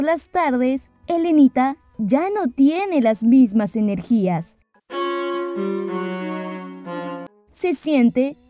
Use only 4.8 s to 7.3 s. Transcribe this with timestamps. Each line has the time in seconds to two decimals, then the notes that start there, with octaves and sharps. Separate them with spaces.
4.90 C#4 F4
5.56 G3
5.87 F#3
6.19 D#4
6.53 C#4
6.85 F3 C#4
6.92 D4
6.99 C#4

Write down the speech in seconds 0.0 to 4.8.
las tardes, Elenita ya no tiene las mismas energías.